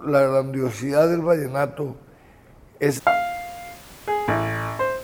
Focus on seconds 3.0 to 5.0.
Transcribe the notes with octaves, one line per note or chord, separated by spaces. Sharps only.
F5
G#4
A1
C5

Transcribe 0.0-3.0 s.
la grandiosidad del vallenato es